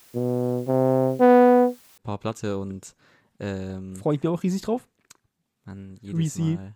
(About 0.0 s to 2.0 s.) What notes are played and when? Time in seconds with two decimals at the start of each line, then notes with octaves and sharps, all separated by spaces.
0.15 B2
0.67 C3
1.20 B3